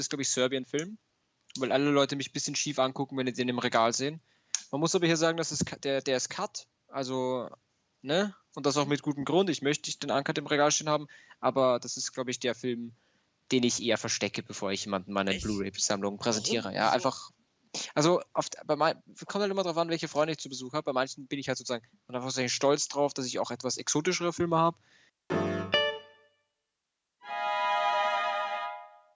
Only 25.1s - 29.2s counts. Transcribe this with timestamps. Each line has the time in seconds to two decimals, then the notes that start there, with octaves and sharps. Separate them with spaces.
25.30 G2 F3 A3
25.74 A4 D5
27.26 D#5 F5 G#5 B5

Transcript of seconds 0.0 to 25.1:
ist glaube ich, Serbien-Film. Weil alle Leute mich ein bisschen schief angucken, wenn sie den im Regal sehen. Man muss aber hier sagen, dass es, der, der ist Cut. Also, ne? Und das auch mit gutem Grund. Ich möchte nicht den Uncut im Regal stehen haben, aber das ist, glaube ich, der Film, den ich eher verstecke, bevor ich jemandem meine? Blu-ray-Sammlung präsentiere. Warum? Ja, einfach. Also, oft, bei mein, kommt halt immer darauf an, welche Freunde ich zu Besuch habe. Bei manchen bin ich halt sozusagen und einfach sehr stolz drauf, dass ich auch etwas exotischere Filme habe.